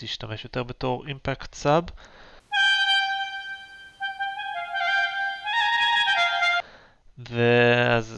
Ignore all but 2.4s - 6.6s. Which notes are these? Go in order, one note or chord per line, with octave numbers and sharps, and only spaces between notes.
G#5
G5
G5
G5
G#5
F5
G5
F5
G5
G#5
A#5
G#5
A#5
G#5
A#5
G#5
G5
F5
F5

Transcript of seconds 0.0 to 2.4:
ישתמש יותר בתור אימפקט סאב,